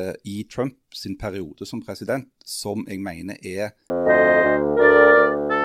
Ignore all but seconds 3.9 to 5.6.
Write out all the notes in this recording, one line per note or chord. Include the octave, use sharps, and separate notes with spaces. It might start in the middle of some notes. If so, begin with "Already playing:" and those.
Already playing: F2
D2 C5 D#5
D2
D2 A#4 D5
D2
A4